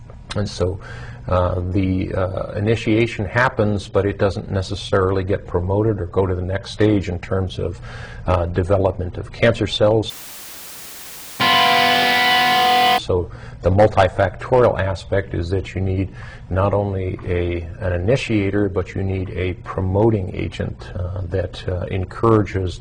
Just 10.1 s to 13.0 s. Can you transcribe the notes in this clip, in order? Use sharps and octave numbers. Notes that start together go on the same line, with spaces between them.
B3 F4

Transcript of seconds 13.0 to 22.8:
So the multifactorial aspect is that you need not only a, an initiator, but you need a promoting agent uh, that uh, encourages